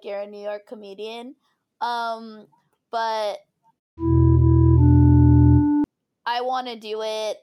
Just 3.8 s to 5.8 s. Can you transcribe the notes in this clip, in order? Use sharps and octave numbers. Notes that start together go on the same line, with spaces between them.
E2 B2 E4
E4
D4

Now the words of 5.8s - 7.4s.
I want to do it.